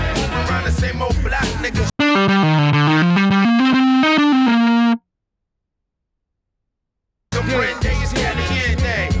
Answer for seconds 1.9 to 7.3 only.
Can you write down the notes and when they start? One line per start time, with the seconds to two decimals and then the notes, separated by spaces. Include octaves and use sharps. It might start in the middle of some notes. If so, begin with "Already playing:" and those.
2.00 D4
2.15 G3
2.29 G3
2.43 D#3
2.59 D3
2.73 D3
2.87 D#3
3.02 F3
3.16 G3
3.31 G3
3.45 A#3
3.60 C4
3.74 C4
4.03 D#4
4.18 D4
4.32 C4
4.46 A#3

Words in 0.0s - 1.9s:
Moving around the same old block, niggas.